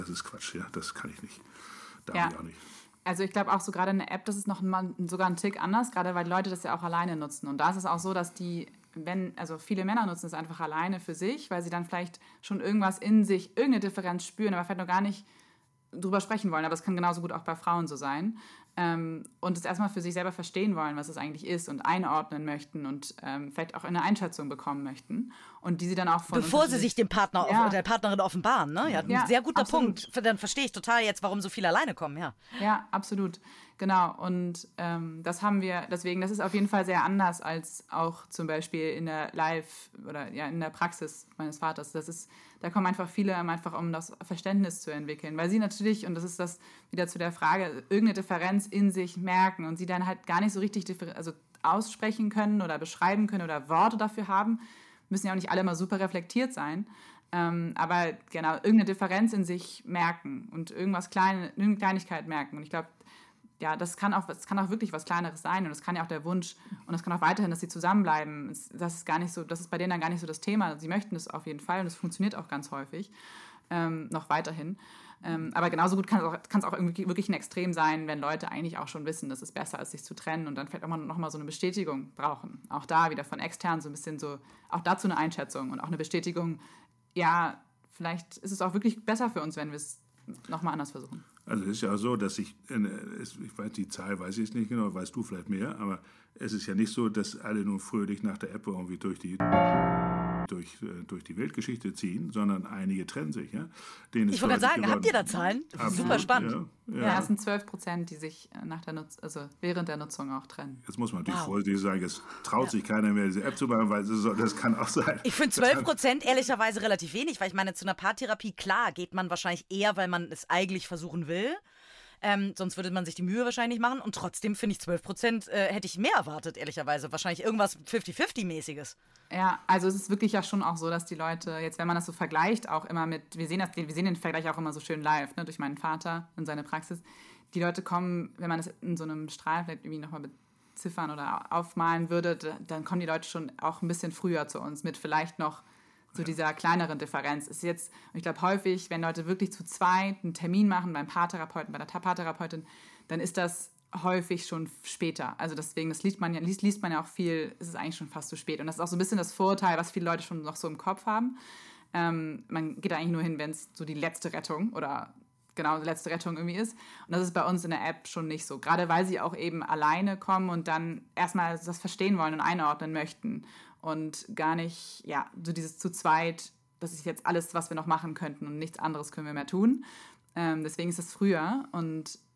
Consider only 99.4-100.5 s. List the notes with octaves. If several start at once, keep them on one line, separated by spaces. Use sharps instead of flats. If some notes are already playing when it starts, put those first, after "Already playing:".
Already playing: A#1
F3 C#5 F5
C2